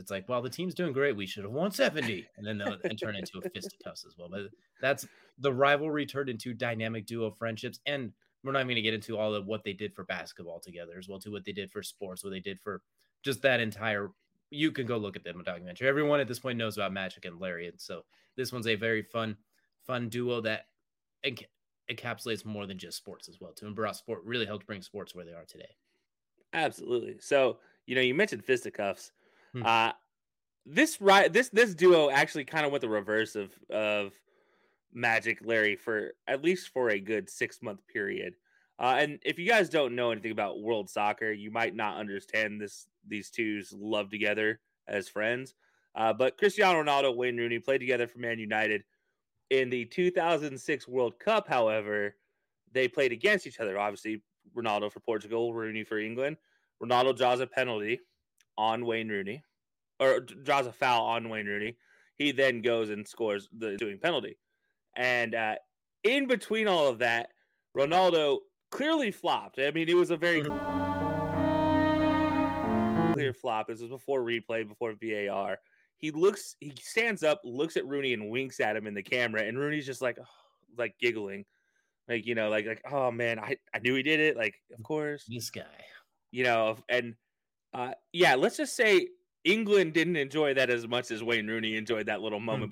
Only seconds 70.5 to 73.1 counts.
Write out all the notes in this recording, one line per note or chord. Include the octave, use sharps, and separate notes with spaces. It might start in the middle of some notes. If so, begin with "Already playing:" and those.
Already playing: F#2 G#3 D4
F#2
D#3
F#2 D#4
F#2
C#4
C#4
A2 F4
E3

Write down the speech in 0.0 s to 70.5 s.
It's like, well, the team's doing great. We should have won 70. And then they'll and turn into a fisticuffs as well. But that's the rivalry turned into dynamic duo friendships. And we're not even going to get into all of what they did for basketball together as well, to what they did for sports, what they did for just that entire you can go look at them documentary. Everyone at this point knows about Magic and Larry, and so this one's a very fun, fun duo that enc- encapsulates more than just sports as well. To and brought sport really helped bring sports where they are today. Absolutely. So you know, you mentioned fisticuffs. Hmm. Uh, this right, this this duo actually kind of went the reverse of of Magic Larry for at least for a good six month period. Uh, and if you guys don't know anything about world soccer, you might not understand this. These two's love together as friends. Uh, but Cristiano Ronaldo, Wayne Rooney played together for Man United in the 2006 World Cup. However, they played against each other. Obviously, Ronaldo for Portugal, Rooney for England. Ronaldo draws a penalty on Wayne Rooney, or draws a foul on Wayne Rooney. He then goes and scores the doing penalty. And uh, in between all of that, Ronaldo clearly flopped. I mean, it was a very mm-hmm.